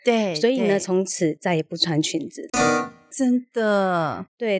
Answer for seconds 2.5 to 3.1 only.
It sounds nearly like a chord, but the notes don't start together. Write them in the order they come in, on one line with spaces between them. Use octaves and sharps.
B3 D4 D#3